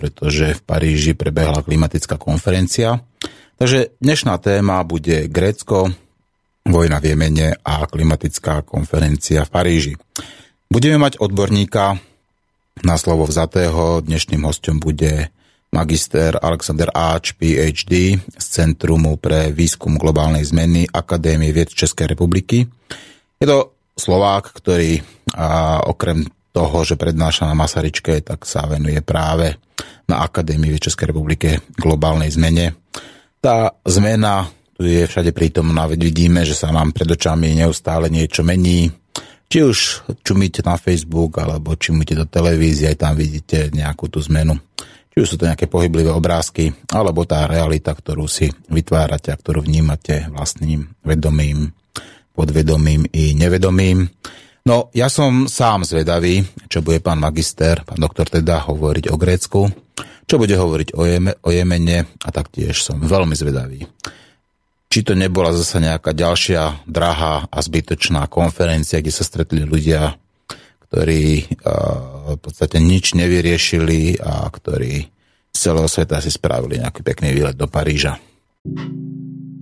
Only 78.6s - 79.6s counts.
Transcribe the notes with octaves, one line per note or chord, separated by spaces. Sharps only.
C3 D#3 F#3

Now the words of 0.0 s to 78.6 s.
pretože v Paríži prebehla klimatická konferencia Takže dnešná téma bude Grécko, vojna v Jemene a klimatická konferencia v Paríži. Budeme mať odborníka na slovo vzatého. Dnešným hostom bude magister Alexander Áč, PhD z Centrumu pre výskum globálnej zmeny Akadémie vied Českej republiky. Je to Slovák, ktorý a, okrem toho, že prednáša na Masaryčke, tak sa venuje práve na Akadémii Českej republike globálnej zmene tá zmena tu je všade prítomná, veď vidíme, že sa nám pred očami neustále niečo mení. Či už čumíte na Facebook, alebo čumíte do televízie, aj tam vidíte nejakú tú zmenu. Či už sú to nejaké pohyblivé obrázky, alebo tá realita, ktorú si vytvárate a ktorú vnímate vlastným vedomým, podvedomým i nevedomým. No, ja som sám zvedavý, čo bude pán magister, pán doktor teda hovoriť o Grécku čo bude hovoriť o, Jeme, o Jemene a taktiež som veľmi zvedavý. Či to nebola zase nejaká ďalšia drahá a zbytočná konferencia, kde sa stretli ľudia, ktorí uh, v podstate nič nevyriešili a ktorí z celého sveta si spravili nejaký pekný výlet do Paríža.